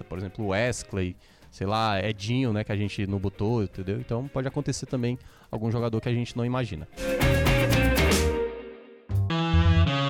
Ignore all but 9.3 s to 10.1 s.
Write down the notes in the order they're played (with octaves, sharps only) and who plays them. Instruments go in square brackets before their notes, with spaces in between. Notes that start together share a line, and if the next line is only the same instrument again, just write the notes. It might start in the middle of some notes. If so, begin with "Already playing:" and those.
Already playing: [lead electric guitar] E3
[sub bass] E2
F2
F2
[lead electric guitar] C#3